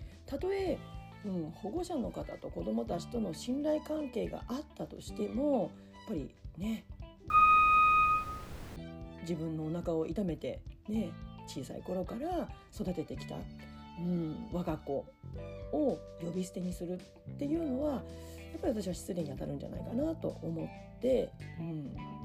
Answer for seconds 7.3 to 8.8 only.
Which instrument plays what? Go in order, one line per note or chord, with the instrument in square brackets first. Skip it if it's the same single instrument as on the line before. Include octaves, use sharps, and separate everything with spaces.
[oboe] D#6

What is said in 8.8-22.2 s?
自分のお腹を痛めて、ね、小さい頃から育ててきた、うん、我が子を呼び捨てにするっていうのはやっぱり私は失礼に当たるんじゃないかなと思って、うん、